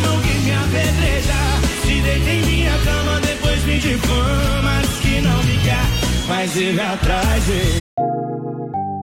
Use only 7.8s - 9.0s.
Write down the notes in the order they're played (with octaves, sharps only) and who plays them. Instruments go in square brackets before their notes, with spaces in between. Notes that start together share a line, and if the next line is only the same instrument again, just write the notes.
[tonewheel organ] C3 D#3 A#3 F4 G#4 [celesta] F5
[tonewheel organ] G2 D3 G3 [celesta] G5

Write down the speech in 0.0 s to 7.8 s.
mão que me apedreja. Se deita em minha cama, depois me difama. Diz que não me quer, mas ele atrás dele.